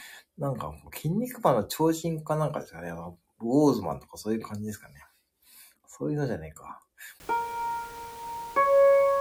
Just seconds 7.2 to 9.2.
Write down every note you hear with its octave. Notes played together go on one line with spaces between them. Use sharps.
A#4
C#5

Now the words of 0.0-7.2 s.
なんか、筋肉マンの超人かなんかですかね。あの、ウォーズマンとかそういう感じですかね。そういうのじゃねえか。